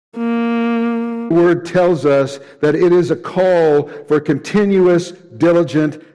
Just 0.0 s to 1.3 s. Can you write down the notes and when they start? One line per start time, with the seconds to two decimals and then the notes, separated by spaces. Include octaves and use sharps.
0.18 A#3